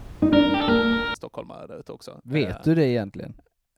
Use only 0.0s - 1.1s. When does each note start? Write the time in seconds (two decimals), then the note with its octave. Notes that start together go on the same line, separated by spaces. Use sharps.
0.22 D#4
0.32 D4 A#4
0.54 G4
0.61 A4
0.68 A#3 A#4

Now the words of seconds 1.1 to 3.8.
stockholmare där ute också. Vet Eh, du det egentligen?